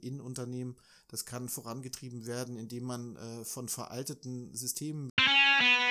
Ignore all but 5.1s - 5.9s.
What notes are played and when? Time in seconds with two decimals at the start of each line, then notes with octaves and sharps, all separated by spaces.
5.19 C4
5.27 C#4
5.60 B3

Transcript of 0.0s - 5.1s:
in Unternehmen. Das kann vorangetrieben werden, indem man äh, von veralteten Systemen